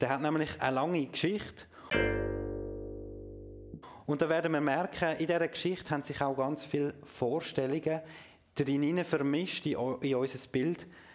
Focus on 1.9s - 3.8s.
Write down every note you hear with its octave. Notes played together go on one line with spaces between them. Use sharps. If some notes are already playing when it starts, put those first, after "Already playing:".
G1 A#3 C5 D5